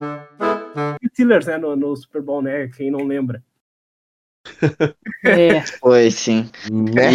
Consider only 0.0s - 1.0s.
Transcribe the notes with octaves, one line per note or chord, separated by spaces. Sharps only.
D3
G#3 B3 E4 A4
D3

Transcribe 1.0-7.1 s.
Steelers, né, no, no, Super Bowl, né, quem não lembra. É. Foi sim. Né?